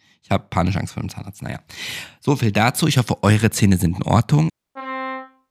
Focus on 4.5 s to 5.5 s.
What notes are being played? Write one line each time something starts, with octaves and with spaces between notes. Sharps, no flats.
C4